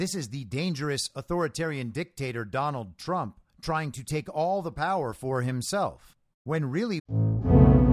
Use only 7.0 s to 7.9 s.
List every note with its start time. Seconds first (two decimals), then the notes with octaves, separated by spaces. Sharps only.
7.10 A1
7.44 F1 B1 F2 C#3 A3 B3